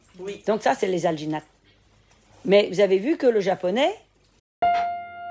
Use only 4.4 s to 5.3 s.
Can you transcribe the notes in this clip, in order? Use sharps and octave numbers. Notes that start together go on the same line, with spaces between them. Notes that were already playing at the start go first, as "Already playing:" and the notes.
F5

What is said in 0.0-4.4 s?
Oui. Donc ça, c'est les alginates. Mais vous avez vu que le japonais,